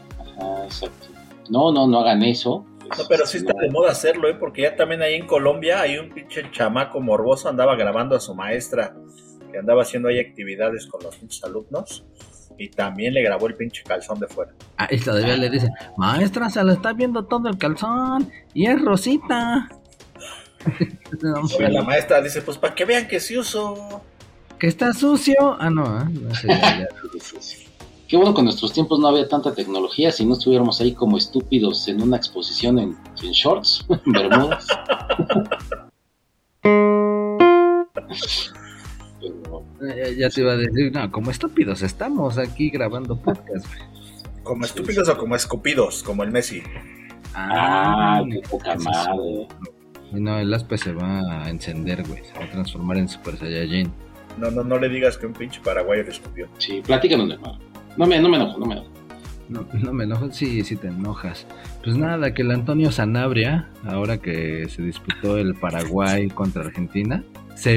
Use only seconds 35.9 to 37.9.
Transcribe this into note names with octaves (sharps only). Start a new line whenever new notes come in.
G#3
F4